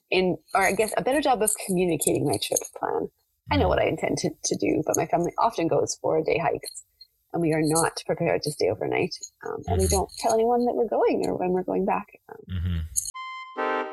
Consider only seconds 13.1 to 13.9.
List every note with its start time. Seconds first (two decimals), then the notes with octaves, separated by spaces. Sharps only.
13.15 C6
13.57 C4 D#4 G4 A4 A#4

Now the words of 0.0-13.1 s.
in or I guess a better job of communicating my trip plan. I know what I intend to, to do, but my family often goes for day hikes, and we are not prepared to stay overnight, um, and we Mhm. don't tell anyone that we're going or when we're going back. Um, hmm